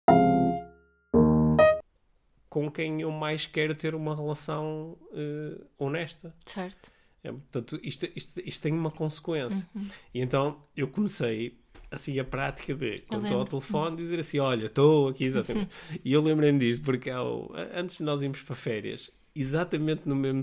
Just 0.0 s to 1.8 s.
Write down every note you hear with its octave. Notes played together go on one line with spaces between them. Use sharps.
C#2 C3 F3 F5
D#2 D#3
D#5